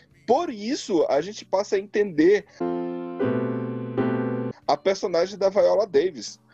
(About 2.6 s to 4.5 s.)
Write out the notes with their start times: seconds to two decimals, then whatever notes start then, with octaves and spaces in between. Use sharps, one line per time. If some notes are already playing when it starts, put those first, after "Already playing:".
Already playing: F3 C4 F4 A4
3.19 B2 A3 C4 G4 B4
3.97 B2 A3 C4 G4 B4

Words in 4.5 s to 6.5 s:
a personagem da Viola Davis.